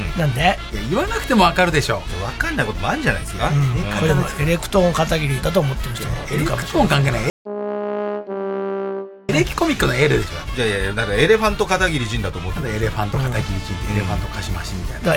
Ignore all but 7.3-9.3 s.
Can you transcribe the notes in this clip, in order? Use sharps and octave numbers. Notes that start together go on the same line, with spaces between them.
G#3
G3